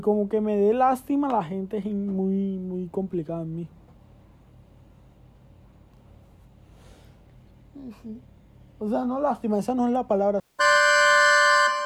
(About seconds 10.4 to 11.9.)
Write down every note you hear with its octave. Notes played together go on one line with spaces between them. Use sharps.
D5 C6 F#6 G6